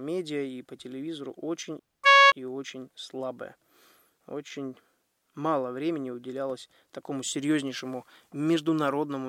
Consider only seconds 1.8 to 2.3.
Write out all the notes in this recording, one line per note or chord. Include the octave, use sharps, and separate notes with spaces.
C#5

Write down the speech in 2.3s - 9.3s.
и очень слабое. Очень мало времени уделялось такому серьезнейшему международному